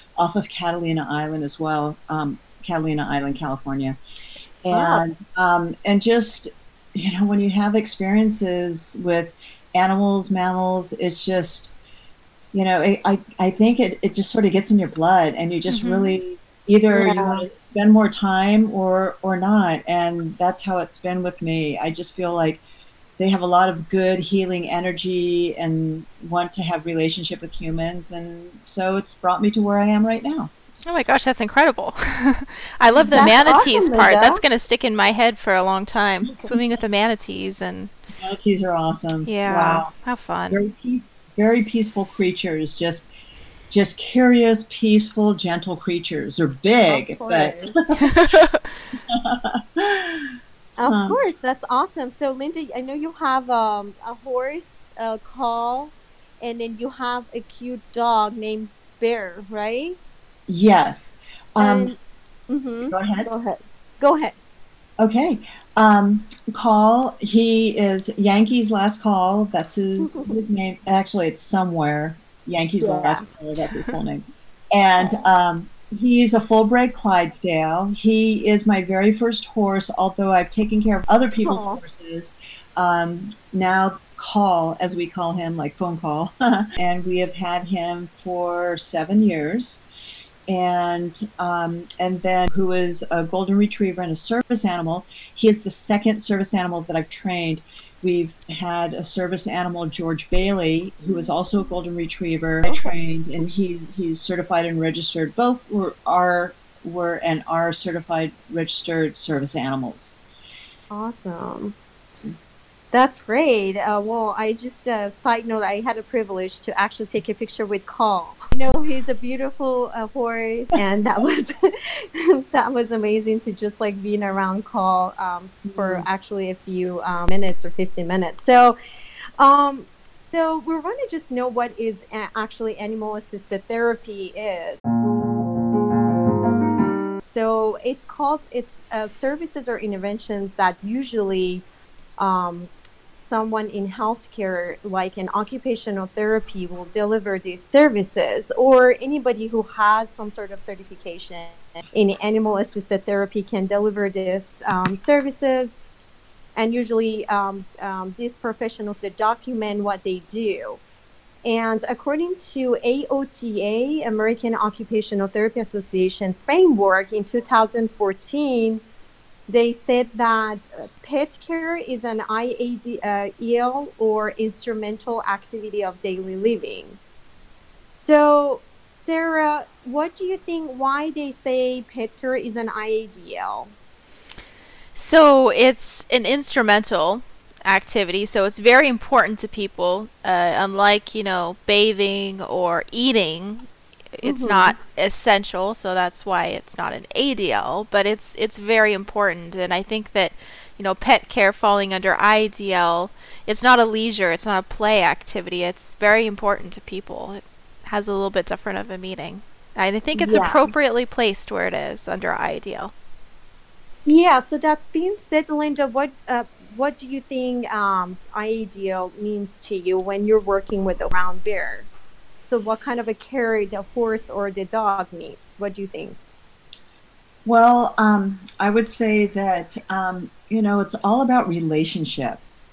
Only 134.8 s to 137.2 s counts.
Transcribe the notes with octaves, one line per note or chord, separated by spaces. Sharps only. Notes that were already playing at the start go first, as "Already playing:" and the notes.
A#2
G#3
A#2
F3
A#2
G#3
A#2
F3
G#2
A#3
D#4
G3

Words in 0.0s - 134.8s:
off of Catalina Island as well, um, Catalina Island, California. Wow. And, um, and just, you know, when you have experiences with animals, mammals, it's just, you know, I, I, think it, it just sort of gets in your blood and you just Mhm. really either you want to spend more time or, or not. And that's how it's been with me. I just feel like they have a lot of good healing energy and want to have relationship with humans. And so it's brought me to where I am right now. Oh my gosh, that's incredible. I love the That's manatees awesome, part. Linda. That's going to stick in my head for a long time. Swimming with the manatees and Manatees are awesome. yeah, Wow. how fun. very peace, very peaceful creatures just just curious peaceful gentle creatures they're big Of but Of Um, course, that's awesome. So, Linda, I know you have um, a horse, a call, and then you have a cute dog named Bear, right? yes um mm-hmm. go ahead Go ahead. Go ahead. okay um call he is yankee's last call that's his his name actually it's somewhere yankee's Yeah. last call that's his full name and um He's a full bred Clydesdale. He is my very first horse, although I've taken care of other people's Aw. horses. Um, now, Call, as we call him, like phone call, and we have had him for seven years. And um, and then who is a golden retriever and a service animal. He is the second service animal that I've trained. We've had a service animal, George Bailey, who is also a golden retriever. I trained, and he he's certified and registered. Both were are were and are certified registered service animals. Awesome. That's great. Uh, well, I just uh, side note, I had a privilege to actually take a picture with Call. You know, he's a beautiful uh, horse, and that was that was amazing to just like being around Call um, for Mhm. actually a few um, minutes or fifteen minutes. So, um, so we want to just know what is a- actually animal assisted therapy is.